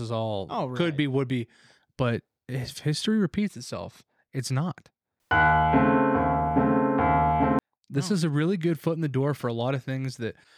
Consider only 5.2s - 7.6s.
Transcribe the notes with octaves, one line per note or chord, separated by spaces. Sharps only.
D#2 F#6
C#3 A3 C4
D#2
C#3 A3 C4
D#2
C#3 A3 C4